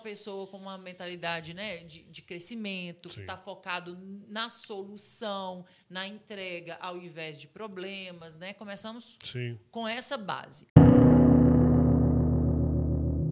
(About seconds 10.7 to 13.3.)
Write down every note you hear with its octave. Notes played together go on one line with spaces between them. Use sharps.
D#1 B2 D#3 C#4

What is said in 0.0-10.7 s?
pessoa com uma mentalidade né, de, de crescimento, que Sim. está focado na solução, na entrega, ao invés de problemas, né? Começamos Sim, com essa base.